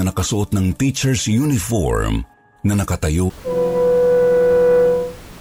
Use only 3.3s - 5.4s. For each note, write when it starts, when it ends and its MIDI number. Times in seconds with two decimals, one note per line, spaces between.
3.46 5.12 36
3.46 5.12 53
3.46 5.12 54
3.46 5.12 65
3.46 5.12 71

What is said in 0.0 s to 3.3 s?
nakasuot ng teacher's uniform na nakatayo